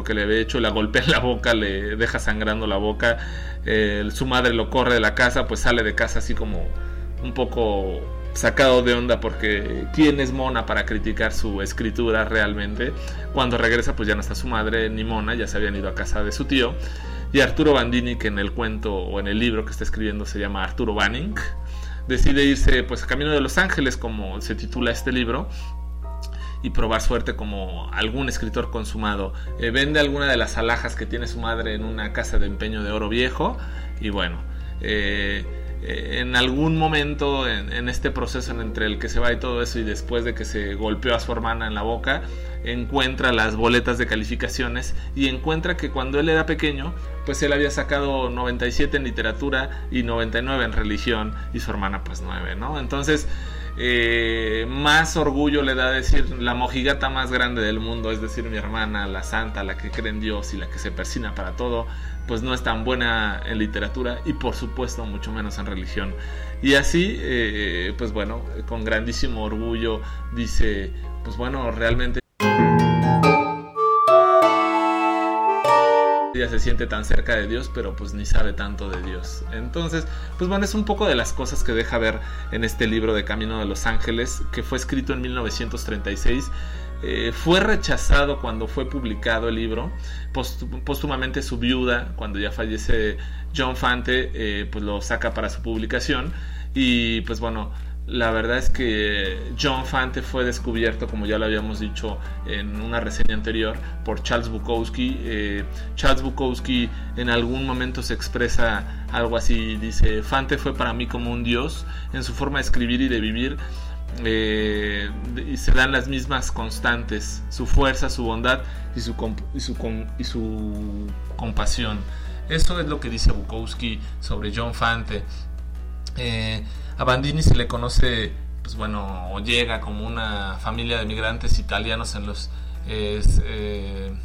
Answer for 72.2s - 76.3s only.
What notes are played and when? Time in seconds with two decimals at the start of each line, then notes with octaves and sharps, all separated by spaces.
72.40 G#2 B2 G#4 C5 C6
72.59 E2 A#2 E3
72.79 A#4
73.02 B2 G5 G#5
73.23 D4 G#4 A4 C#5 G5 A5 D#6
73.76 A4 D6
74.08 E4 F#4
74.42 A3 E4 F#5
74.74 A5
75.47 G4
75.64 D4 A#4